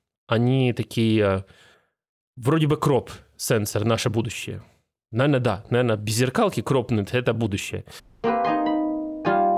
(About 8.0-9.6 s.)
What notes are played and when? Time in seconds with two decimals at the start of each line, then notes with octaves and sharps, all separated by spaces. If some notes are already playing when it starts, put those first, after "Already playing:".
8.24 A#3 C4 G4 B4
8.44 D#4 D#5 G#5 C6
8.66 B5
9.25 G3 F4 G4 G#5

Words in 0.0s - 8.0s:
они такие, э, вроде бы кроп сенсор, наше будущее. Наверное, да. Наверное, без зеркалки кропнуть– это будущее.